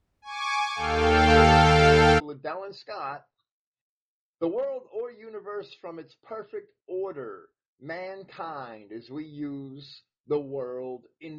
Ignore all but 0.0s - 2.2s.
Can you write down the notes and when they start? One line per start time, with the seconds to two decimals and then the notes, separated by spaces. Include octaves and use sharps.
0.22 G#5 C#6 D6
0.74 D#2 A4 F5 G5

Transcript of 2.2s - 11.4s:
Liddell and Scott, the world or universe from its perfect order, mankind, as we use the world in